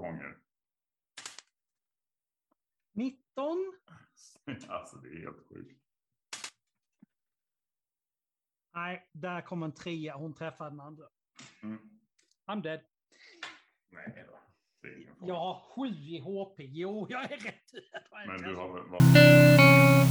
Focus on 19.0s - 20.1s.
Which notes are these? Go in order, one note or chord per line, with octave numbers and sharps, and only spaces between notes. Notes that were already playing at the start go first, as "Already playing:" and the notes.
Already playing: C3 E3
D4
C#4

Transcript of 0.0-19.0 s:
gånger. 19? Alltså det är helt sjukt. Nej, där kom en trea. Hon träffade den andra. Mm. I'm dead. Nej då, det är. Jag har sju i HP. Jo, jag är rätt död. Men du har, vad